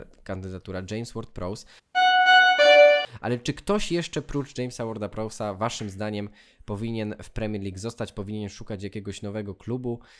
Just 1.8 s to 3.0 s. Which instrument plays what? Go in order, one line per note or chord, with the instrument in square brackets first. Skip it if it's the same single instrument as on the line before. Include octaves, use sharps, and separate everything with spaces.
[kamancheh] F#5
F#5
D5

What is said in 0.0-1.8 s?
kandydatura, James Ward-Prowse,